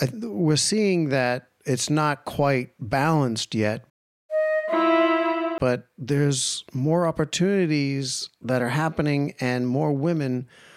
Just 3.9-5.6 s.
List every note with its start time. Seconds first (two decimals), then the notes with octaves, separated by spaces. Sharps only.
4.31 D#5
4.69 E4 F4 E5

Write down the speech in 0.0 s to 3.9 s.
we're seeing that it's not quite balanced yet,